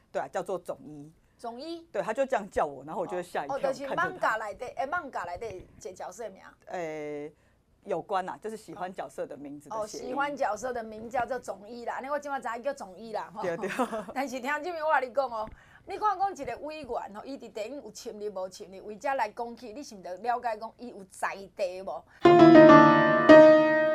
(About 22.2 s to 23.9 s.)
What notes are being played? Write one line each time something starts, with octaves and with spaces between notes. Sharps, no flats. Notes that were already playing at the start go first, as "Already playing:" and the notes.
F4
E4
D#4
D4
D#4